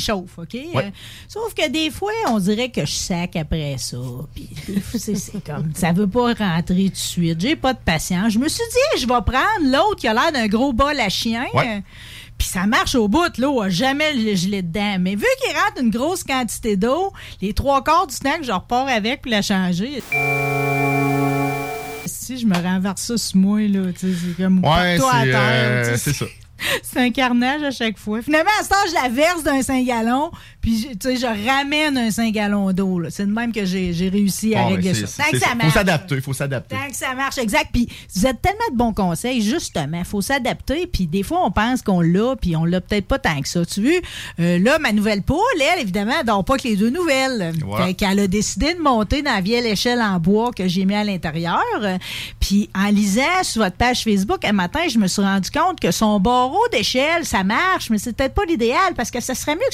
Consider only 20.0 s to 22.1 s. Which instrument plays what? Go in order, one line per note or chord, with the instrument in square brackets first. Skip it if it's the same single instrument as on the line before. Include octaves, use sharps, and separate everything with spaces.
[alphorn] C#3 [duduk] C#4 [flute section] A4 F5 F#5 [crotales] D7